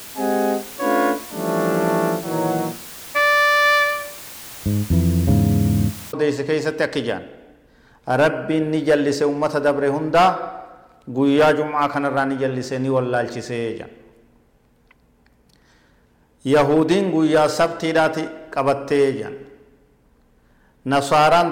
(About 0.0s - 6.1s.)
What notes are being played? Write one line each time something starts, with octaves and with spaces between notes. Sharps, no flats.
G#3 C4 G4 D#5 F#5 G#5
A3 C#4 D4 F4 B4 C#5
E3 F3 G3 A3 C#4 D4
A#2 D#3 E3 F#3
D5
G#2
F2 E3
E2 G#2 C#3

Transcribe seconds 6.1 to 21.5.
ديس كيسة تكجان رب نجلس أمة دبر هندا قويا جمعة كان راني جلسني والله الجسيجان يهودين قويا سبتي داتي قبتي جان نصاران